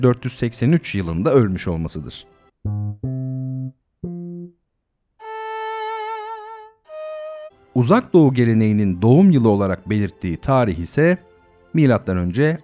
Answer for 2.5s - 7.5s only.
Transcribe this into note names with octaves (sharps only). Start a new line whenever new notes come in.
G#2
C3
F3
A4
D#5